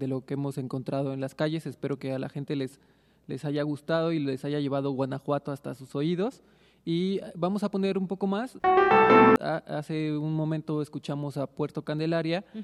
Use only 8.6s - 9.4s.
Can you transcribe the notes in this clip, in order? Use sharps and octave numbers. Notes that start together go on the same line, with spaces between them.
F#4
G4
C2 A4
B2 A3 C4 A4